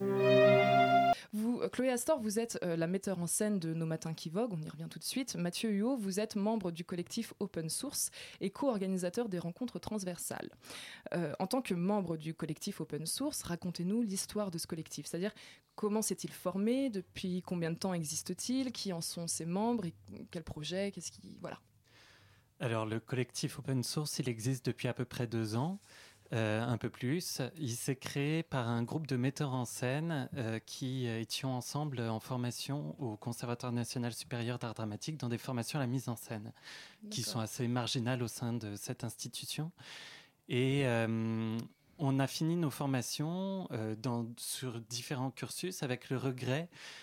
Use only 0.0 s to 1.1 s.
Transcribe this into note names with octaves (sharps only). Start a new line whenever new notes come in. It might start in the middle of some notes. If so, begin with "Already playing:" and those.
Already playing: C3 G3
D#5
F5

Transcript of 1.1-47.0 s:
Vous, euh, Chloé Astor, vous êtes euh, la metteur en scène de Nos Matins qui voguent, on y revient tout de suite. Mathieu Huot, vous êtes membre du collectif Open Source et co-organisateur des rencontres transversales. Euh, en tant que membre du collectif Open Source, racontez-nous l'histoire de ce collectif, c'est-à-dire comment s'est-il formé, depuis combien de temps existe-t-il, qui en sont ses membres, et quels projets, qu'est-ce qui... Voilà. Alors, le collectif open source, il existe depuis à peu près deux ans, euh, un peu plus. Il s'est créé par un groupe de metteurs en scène euh, qui étions ensemble en formation au Conservatoire national supérieur d'art dramatique dans des formations à la mise en scène, qui sont assez marginales au sein de cette institution. Et euh, on a fini nos formations euh, dans, sur différents cursus avec le regret